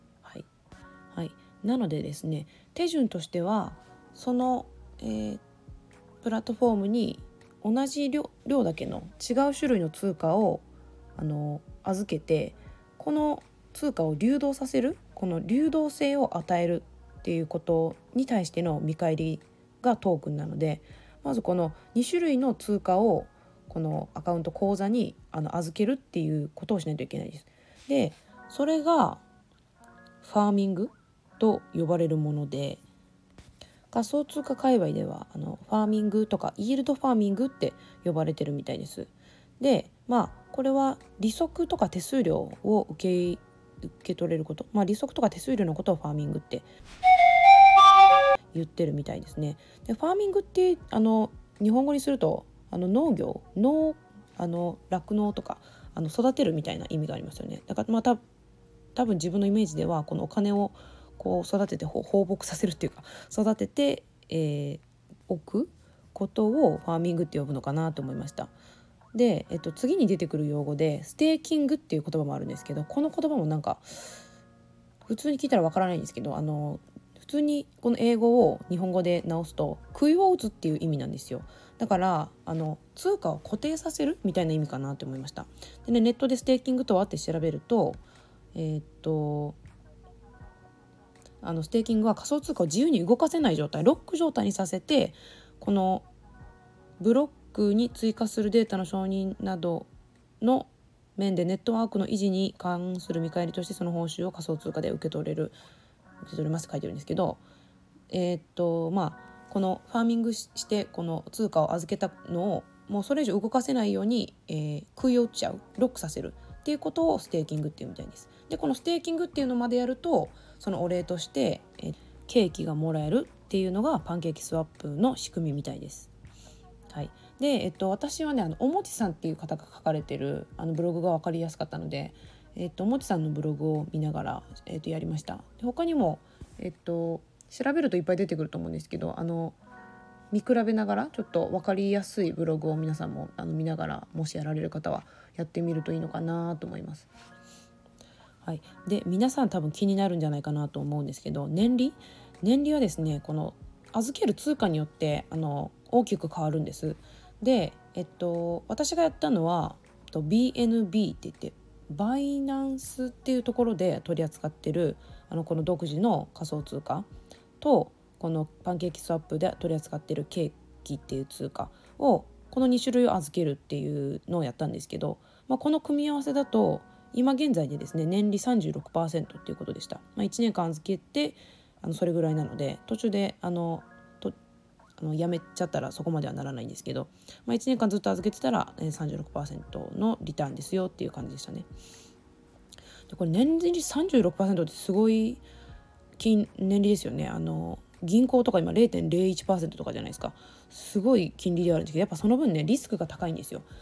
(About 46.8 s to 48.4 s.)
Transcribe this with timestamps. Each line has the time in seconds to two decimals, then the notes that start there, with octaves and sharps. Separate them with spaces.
47.04 F#5
47.17 F5
47.43 G5
47.76 D6
47.93 G5
48.09 C#5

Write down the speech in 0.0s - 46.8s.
はい、はい、なのでですね手順としてはその、えー、プラットフォームに同じ量だけの違う種類の通貨をあの預けてこの通貨を流動させるこの流動性を与えるっていうことに対しての見返りがトークンなので まずこの2種類の通貨を このアカウント口座にあの預けるっていうことをしないといけないです。でそれがファーミングと呼ばれるもので仮想通貨界隈ではあのファーミングとかイールドファーミングって呼ばれてるみたいです。でまあこれは利息とか手数料を受け受け取れること、まあ、利息とか手数料のことをファーミングって